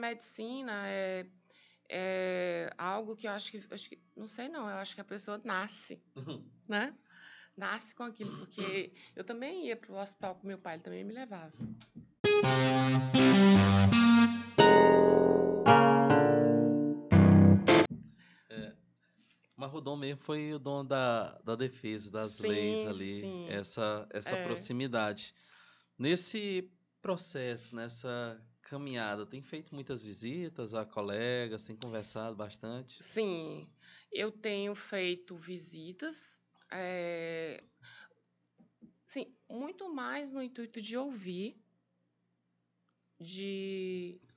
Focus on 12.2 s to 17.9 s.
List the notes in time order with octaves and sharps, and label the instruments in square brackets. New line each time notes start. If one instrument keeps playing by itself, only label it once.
[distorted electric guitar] G#4
C3 C5
G3 C4
G3
G2
A#3
[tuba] F1 [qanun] G#3 F#5 A#5
[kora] C#3 A#3 C#4
[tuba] A#2 [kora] D3
[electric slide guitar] G2 E3
E4 F4 A4 C5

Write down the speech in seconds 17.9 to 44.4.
É, mas o dom mesmo foi o dom da, da defesa, das Sim, leis ali, sim. essa, essa É. proximidade. Nesse processo, nessa caminhada, tem feito muitas visitas a colegas, tem conversado bastante? Sim, eu tenho feito visitas, é, sim, muito mais no intuito de ouvir, de